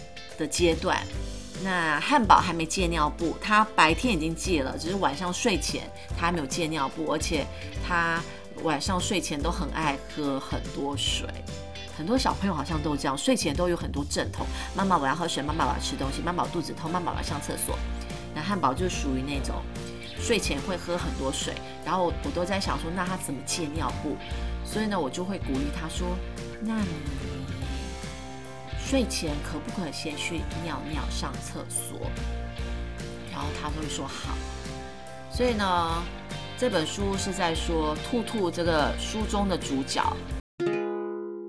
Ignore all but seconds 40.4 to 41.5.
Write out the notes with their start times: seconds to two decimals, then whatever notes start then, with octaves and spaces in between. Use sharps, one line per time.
40.60 F4
40.66 G#3
40.73 B4